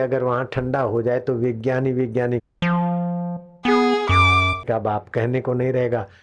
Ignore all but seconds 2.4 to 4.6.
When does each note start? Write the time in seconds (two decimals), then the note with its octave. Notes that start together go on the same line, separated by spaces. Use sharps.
2.62 F3
3.65 B3 G#4
4.09 F#2 D6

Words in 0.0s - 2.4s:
अगर वहाँ ठंडा हो जाए तो विज्ञानी विज्ञानी